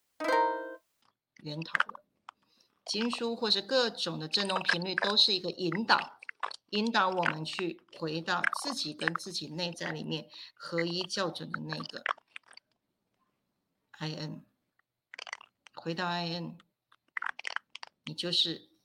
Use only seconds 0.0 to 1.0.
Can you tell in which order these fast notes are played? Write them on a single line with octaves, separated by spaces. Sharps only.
D#4 E4 C5 A#4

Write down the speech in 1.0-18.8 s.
源头了。经书或是各种的振动频率，都是一个引导，引导我们去回到自己跟自己内在里面合一校准的那个。I N，回到 I N，你就是